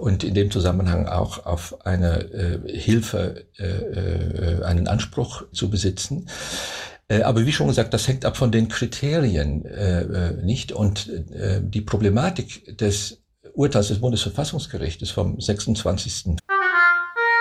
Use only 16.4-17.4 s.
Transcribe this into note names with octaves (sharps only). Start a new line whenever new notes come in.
G4
F#4
F4
A#4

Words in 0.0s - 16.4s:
Und in dem Zusammenhang auch auf eine äh, Hilfe, äh, äh, einen Anspruch zu besitzen. Äh, aber wie schon gesagt, das hängt ab von den Kriterien äh, äh nicht. Und äh, die Problematik des Urteils des Bundesverfassungsgerichtes vom 26.